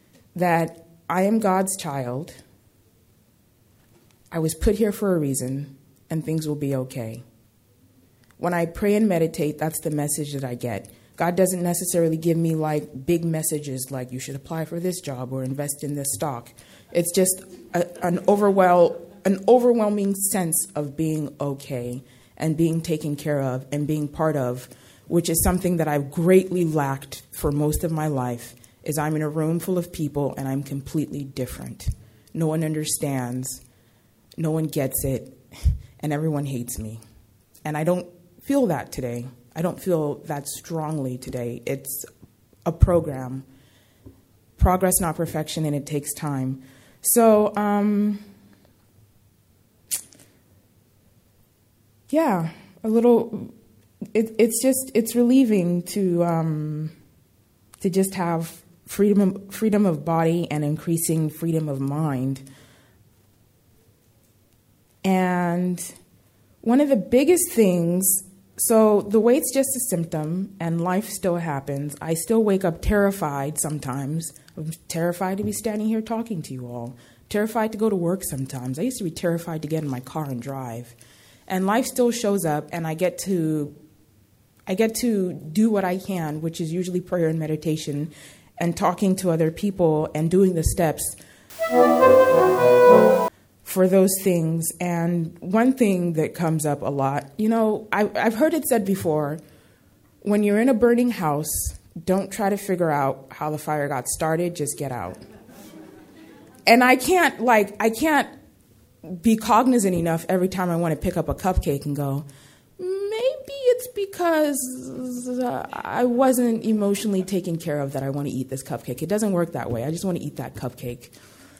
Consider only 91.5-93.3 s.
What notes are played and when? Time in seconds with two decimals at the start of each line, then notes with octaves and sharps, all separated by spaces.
91.61 E5
91.71 E3 B3
91.80 D5
92.00 G2 C5
92.19 C5
92.29 E3 B3
92.38 F#4
92.57 B2 B4
92.86 F#3 A3 C4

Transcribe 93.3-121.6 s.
for those things. And one thing that comes up a lot, you know, I, I've heard it said before when you're in a burning house, don't try to figure out how the fire got started, just get out. And I can't, like, I can't be cognizant enough every time I want to pick up a cupcake and go, it's because I wasn't emotionally taken care of that I want to eat this cupcake. It doesn't work that way. I just want to eat that cupcake.